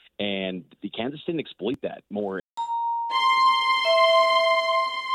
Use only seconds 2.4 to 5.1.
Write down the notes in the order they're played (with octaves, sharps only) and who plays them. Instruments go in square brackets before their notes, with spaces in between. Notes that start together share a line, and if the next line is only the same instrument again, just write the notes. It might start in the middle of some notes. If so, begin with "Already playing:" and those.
[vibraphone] A#5
[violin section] C6
[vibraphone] E5